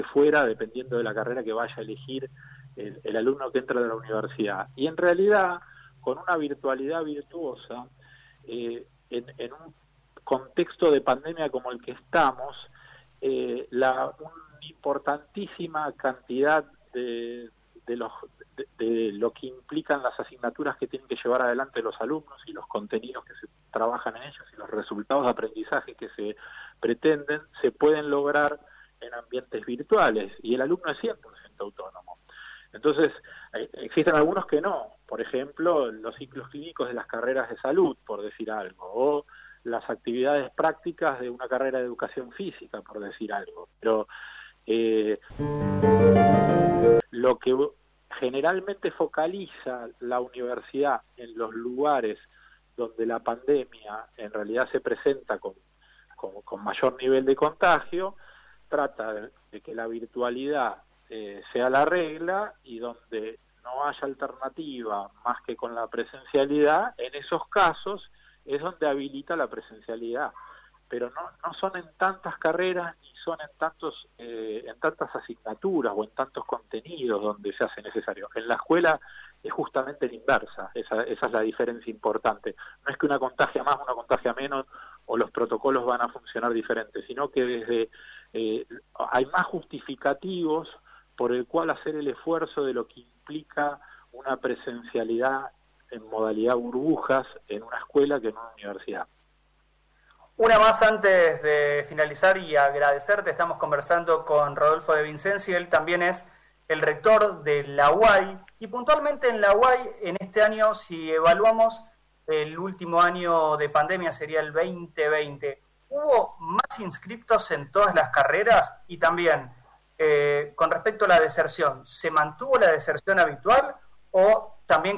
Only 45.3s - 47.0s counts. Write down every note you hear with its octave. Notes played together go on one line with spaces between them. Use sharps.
D3
G2
G2 A4 C5
A#4 D5
G3
D5 F5
D3
C5 D#5
F3 C5 D#5
D3
A#4 D5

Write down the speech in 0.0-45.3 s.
fuera, dependiendo de la carrera que vaya a elegir el, alumno que entra de la universidad. Y en realidad, con una virtualidad virtuosa, eh, en, en un contexto de pandemia como el que estamos, eh, la una importantísima cantidad de, de los de, lo que implican las asignaturas que tienen que llevar adelante los alumnos y los contenidos que se trabajan en ellos y los resultados de aprendizaje que se pretenden se pueden lograr en ambientes virtuales y el alumno es 100% autónomo. Entonces, eh, existen algunos que no, por ejemplo, los ciclos clínicos de las carreras de salud, por decir algo, o las actividades prácticas de una carrera de educación física, por decir algo. Pero eh,